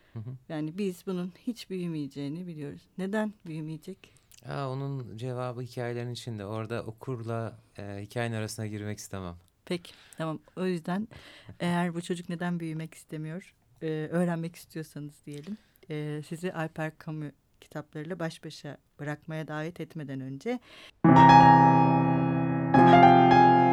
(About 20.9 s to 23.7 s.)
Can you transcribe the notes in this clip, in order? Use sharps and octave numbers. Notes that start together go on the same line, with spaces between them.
C3 E3
A#5
G#5
A#5
C3 F3 G#5
F5
G5
G#5